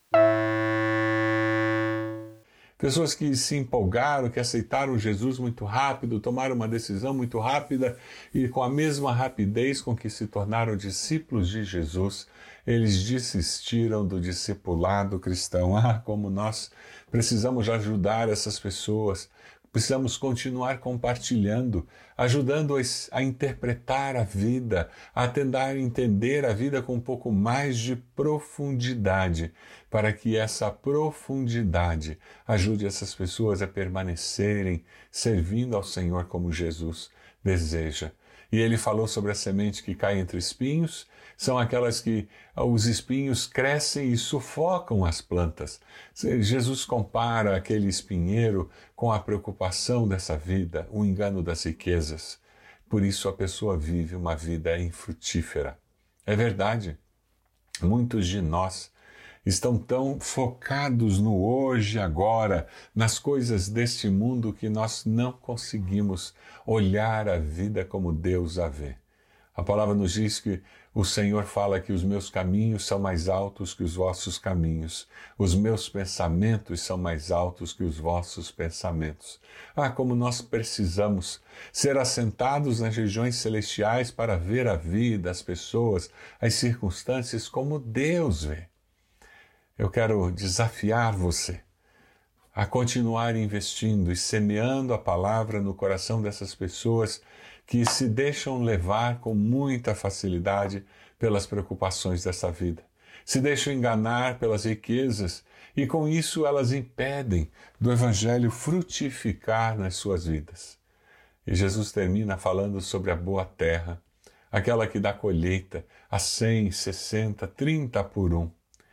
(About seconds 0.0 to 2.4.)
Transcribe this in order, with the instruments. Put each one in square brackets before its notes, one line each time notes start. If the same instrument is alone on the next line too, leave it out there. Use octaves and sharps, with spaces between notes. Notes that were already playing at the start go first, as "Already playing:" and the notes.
[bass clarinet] A2 [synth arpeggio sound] E5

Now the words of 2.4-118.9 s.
Pessoas que se empolgaram, que aceitaram Jesus muito rápido, tomaram uma decisão muito rápida e com a mesma rapidez com que se tornaram discípulos de Jesus, eles desistiram do discipulado cristão. Ah, como nós precisamos ajudar essas pessoas, Precisamos continuar compartilhando, ajudando-os a interpretar a vida, a tentar entender a vida com um pouco mais de profundidade, para que essa profundidade ajude essas pessoas a permanecerem servindo ao Senhor como Jesus deseja. E ele falou sobre a semente que cai entre espinhos, são aquelas que ah, os espinhos crescem e sufocam as plantas. Jesus compara aquele espinheiro com a preocupação dessa vida, o engano das riquezas. Por isso a pessoa vive uma vida infrutífera. É verdade. Muitos de nós estão tão focados no hoje agora, nas coisas deste mundo, que nós não conseguimos olhar a vida como Deus a vê. A palavra nos diz que o Senhor fala que os meus caminhos são mais altos que os vossos caminhos, os meus pensamentos são mais altos que os vossos pensamentos. Ah, como nós precisamos ser assentados nas regiões celestiais para ver a vida, as pessoas, as circunstâncias como Deus vê. Eu quero desafiar você a continuar investindo e semeando a palavra no coração dessas pessoas que se deixam levar com muita facilidade pelas preocupações dessa vida. Se deixam enganar pelas riquezas e com isso elas impedem do Evangelho frutificar nas suas vidas. E Jesus termina falando sobre a boa terra, aquela que dá colheita a 100, 60, 30 por um.